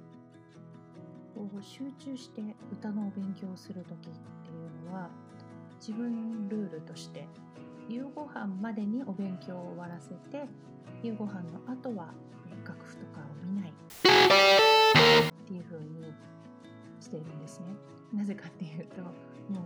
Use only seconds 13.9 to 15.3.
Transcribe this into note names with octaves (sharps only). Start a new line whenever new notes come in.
F#4 G#4
G4 D5
A4
D#2 A#4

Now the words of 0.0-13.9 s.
集中して歌のお勉強をする時っていうのは自分ルールとして夕ご飯までにお勉強を終わらせて夕ご飯の後は楽譜とかを見ないっ